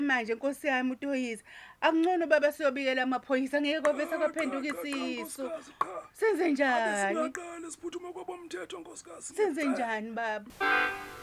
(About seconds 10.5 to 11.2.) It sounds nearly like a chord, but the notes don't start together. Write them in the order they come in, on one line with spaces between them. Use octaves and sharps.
G4 D3 F3 B3